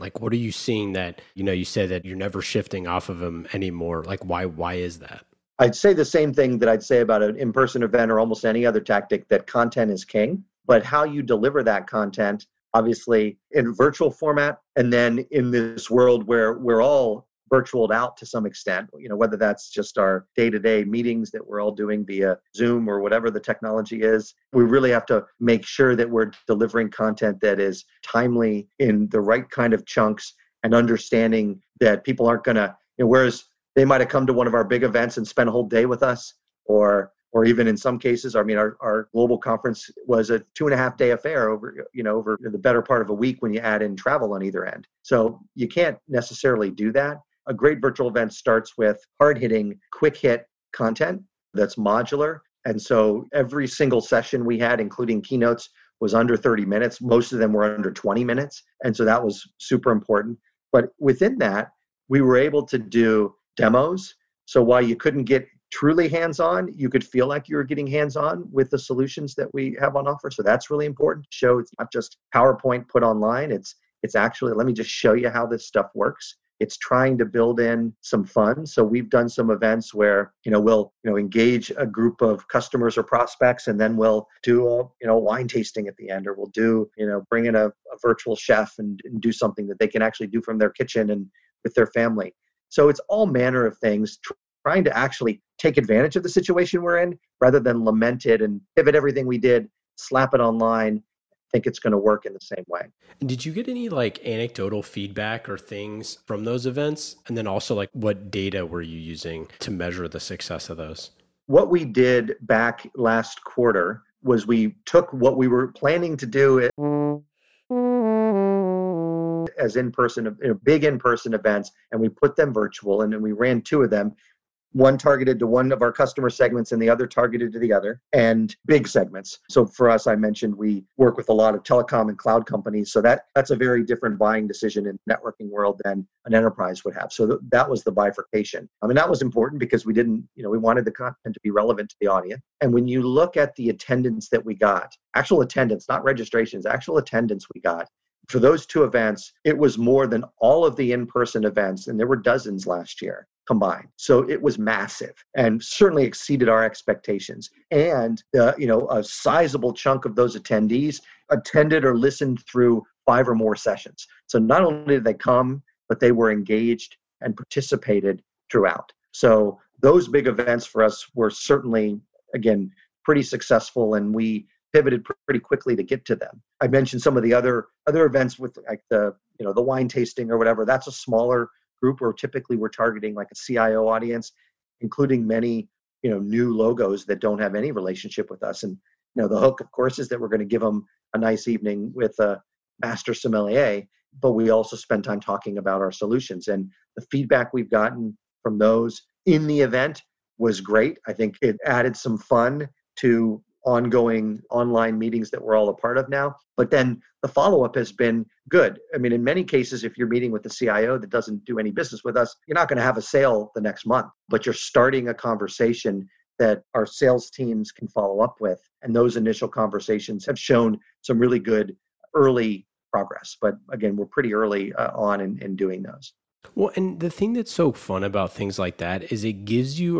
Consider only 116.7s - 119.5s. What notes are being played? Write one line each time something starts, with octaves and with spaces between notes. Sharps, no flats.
D3
B3
A3
G3
F#3
E3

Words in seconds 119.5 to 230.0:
as in-person you know, big in-person events and we put them virtual and then we ran two of them one targeted to one of our customer segments and the other targeted to the other and big segments. So for us i mentioned we work with a lot of telecom and cloud companies so that that's a very different buying decision in networking world than an enterprise would have. So th- that was the bifurcation. I mean that was important because we didn't you know we wanted the content to be relevant to the audience. And when you look at the attendance that we got actual attendance not registrations actual attendance we got for those two events, it was more than all of the in person events, and there were dozens last year combined. So it was massive and certainly exceeded our expectations. And uh, you know, a sizable chunk of those attendees attended or listened through five or more sessions. So not only did they come, but they were engaged and participated throughout. So those big events for us were certainly again pretty successful and we pivoted pretty quickly to get to them. I mentioned some of the other other events with like the you know the wine tasting or whatever. That's a smaller group where typically we're targeting like a CIO audience, including many you know new logos that don't have any relationship with us. And you know the hook, of course, is that we're going to give them a nice evening with a master sommelier, but we also spend time talking about our solutions. And the feedback we've gotten from those in the event was great. I think it added some fun to ongoing online meetings that we're all a part of now. But then the follow up has been good. I mean, in many cases, if you're meeting with the CIO that doesn't do any business with us, you're not going to have a sale the next month, but you're starting a conversation that our sales teams can follow up with. And those initial conversations have shown some really good early progress. But again, we're pretty early uh, on in, in doing those. Well, and the thing that's so fun about things like that is it gives you